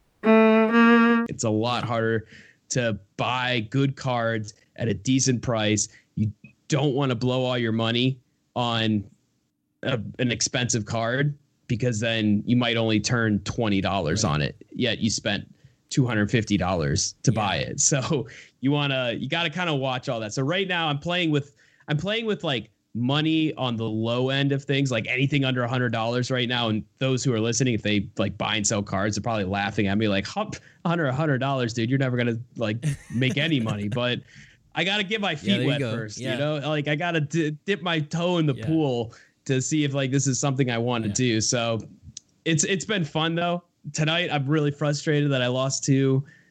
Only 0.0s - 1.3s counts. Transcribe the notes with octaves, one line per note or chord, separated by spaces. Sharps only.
A3
A#3